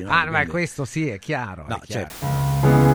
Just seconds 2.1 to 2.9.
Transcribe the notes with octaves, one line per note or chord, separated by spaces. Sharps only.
C#2
C#3 E3 G#3 B3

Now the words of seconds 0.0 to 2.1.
no? Ah, ma Quindi- questo sì, è chiaro. No, è chiaro.